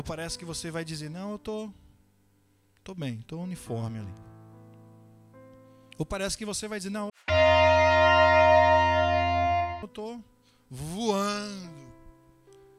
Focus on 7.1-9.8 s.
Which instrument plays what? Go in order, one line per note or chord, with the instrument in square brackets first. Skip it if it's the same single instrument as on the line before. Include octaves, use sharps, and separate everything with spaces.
[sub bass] F2 [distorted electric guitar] F4 [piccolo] D#5 [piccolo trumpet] A#5